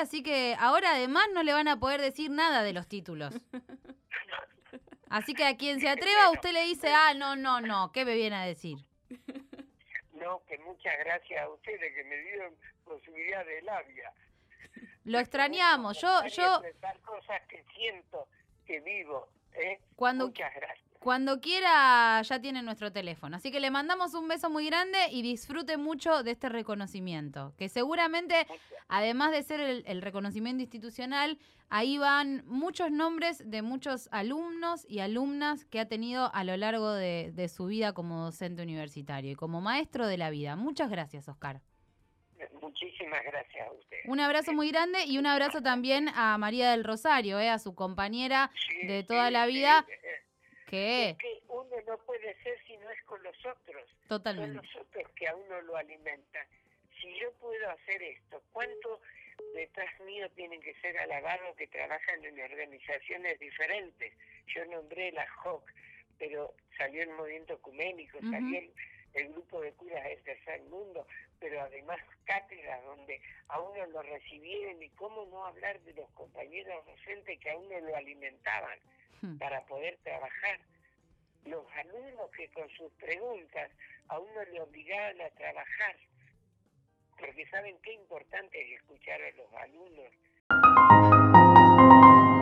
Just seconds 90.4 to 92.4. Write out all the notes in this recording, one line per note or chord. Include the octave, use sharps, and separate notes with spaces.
F6
D#6
C6
G#2 A#5
D#6
F3 A#5
A#5
C4 C6
A#5
C6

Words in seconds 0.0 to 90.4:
Así que ahora además no le van a poder decir nada de los títulos. Así que a quien se atreva, usted le dice, ah, no, no, no, ¿qué me viene a decir? No, que muchas gracias a ustedes que me dieron posibilidad de labia. Lo extrañamos. Yo, yo, cosas que siento, que vivo. ¿eh? Cuando- Muchas gracias. Cuando quiera ya tiene nuestro teléfono. Así que le mandamos un beso muy grande y disfrute mucho de este reconocimiento. Que seguramente, además de ser el, el reconocimiento institucional, ahí van muchos nombres de muchos alumnos y alumnas que ha tenido a lo largo de, de su vida como docente universitario y como maestro de la vida. Muchas gracias, Oscar. Muchísimas gracias a ustedes. Un abrazo muy grande y un abrazo también a María del Rosario, eh, a su compañera Sí, de toda sí, la sí, vida, eh, que... Es que uno no puede puede ser si no es con los otros. Totalmente. Son los otros que a uno lo alimentan. Si yo puedo hacer esto, ¿cuánto detrás mío tienen que ser alabados que trabajan en organizaciones diferentes? Yo nombré la JOC, pero salió el movimiento ecuménico, salió el, el, grupo de curas del tercer mundo, pero además cátedras donde a uno lo recibieron y cómo no hablar de los compañeros docentes que a uno lo alimentaban hmm. para poder trabajar. Los alumnos que con sus preguntas a uno le obligaban a trabajar, porque saben qué importante es escuchar a los alumnos